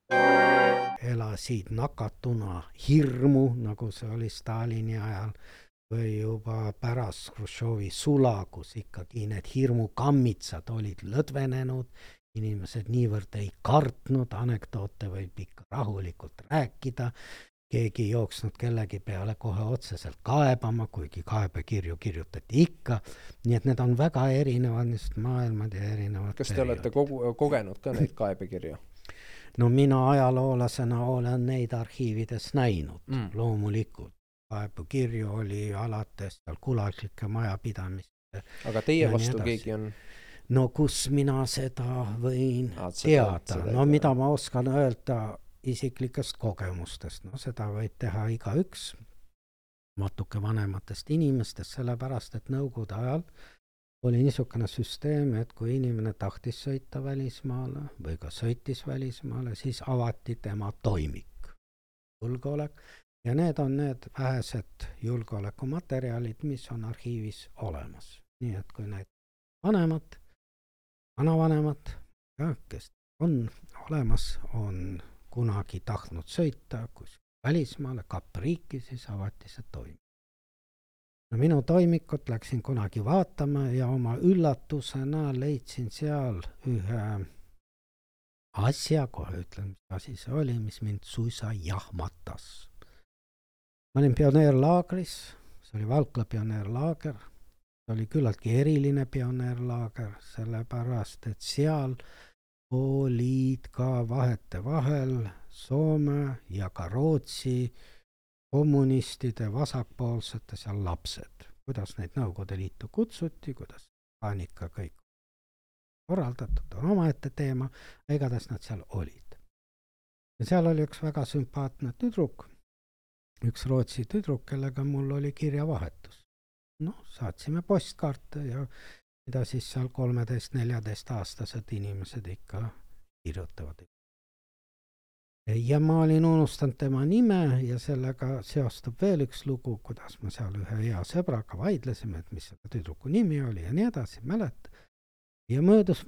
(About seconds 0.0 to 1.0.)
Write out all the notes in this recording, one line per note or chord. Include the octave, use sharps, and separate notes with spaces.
B2 G3 C#4 C5 G5 A#5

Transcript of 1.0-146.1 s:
elasid nakatuna hirmu, nagu see oli Stalini ajal või juba pärast Hruštšovi sula, kus ikkagi need hirmukammitsad olid lõdvenenud, inimesed niivõrd ei kartnud, anekdoote võib ikka rahulikult rääkida, keegi ei jooksnud kellegi peale kohe otseselt kaebama, kuigi kaebekirju kirjutati ikka, nii et need on väga erinevad niisugused maailmad ja erinevad kas te perioodid. olete kogu, kogenud ka neid kaebekirju? No mina ajaloolasena olen neid arhiivides näinud mm., loomulikult kaebukirju oli alates seal kulaklike majapidamiste. aga teie vastu keegi on? no kus mina seda võin ah, teada, no mida ma oskan öelda isiklikest kogemustest, no seda võib teha igaüks natuke vanematest inimestest, sellepärast et Nõukogude ajal oli niisugune süsteem, et kui inimene tahtis sõita välismaale või ka sõitis välismaale, siis avati tema toimik, julgeolek, ja need on need vähesed julgeolekumaterjalid, mis on arhiivis olemas. nii et kui need vanemad, vanavanemad, kes on olemas, on kunagi tahtnud sõita kus välismaale, kappriiki, siis avati see toimik. No minu toimikut läksin kunagi vaatama ja oma üllatusena leidsin seal ühe asja, kohe ütlen, mis asi see oli, mis mind suisa jahmatas. Ma olin pioneerlaagris, see oli Valkla pioneerlaager, see oli küllaltki eriline pioneerlaager, sellepärast et seal olid ka vahetevahel Soome ja ka Rootsi kommunistide vasakpoolsete seal lapsed, kuidas neid Nõukogude Liitu kutsuti, kuidas paanika kõik korraldatud, on omaette teema, igatahes nad seal olid. ja seal oli üks väga sümpaatne tüdruk üks Rootsi tüdruk, kellega mul oli kirjavahetus. noh, saatsime postkaarte ja mida siis seal kolmeteist, neljateistaastased inimesed ikka kirjutavad. Ja ma olin unustanud tema nime ja sellega seostub veel üks lugu, kuidas ma seal ühe hea sõbraga vaidlesime, et mis selle tüdruku nimi oli ja nii edasi, mäletan. ja möödus,